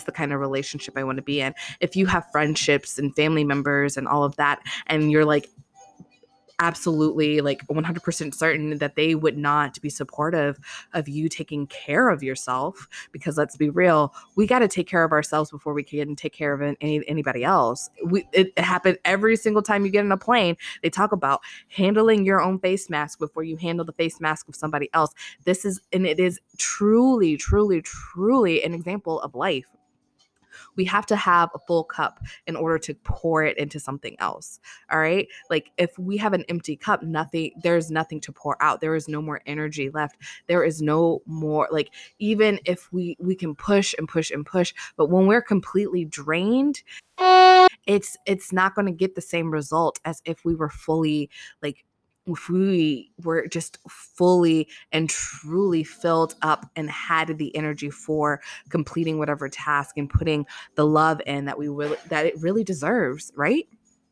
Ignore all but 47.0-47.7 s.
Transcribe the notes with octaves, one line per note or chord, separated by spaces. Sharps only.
F#4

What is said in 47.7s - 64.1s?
it's, it's not going to get the same result as if we were fully like if we were just fully and truly filled up and had the energy for completing whatever task and putting the love in that we really that it really deserves, right?